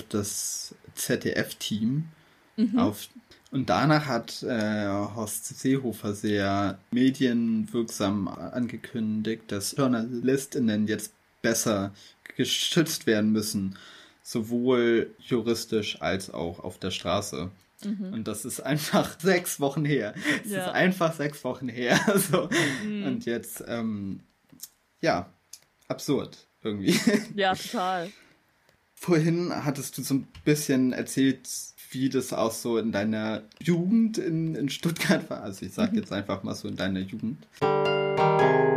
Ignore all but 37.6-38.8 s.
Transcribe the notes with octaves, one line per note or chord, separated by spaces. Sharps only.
D3 G3
F5
D#3 G3
C3 G#4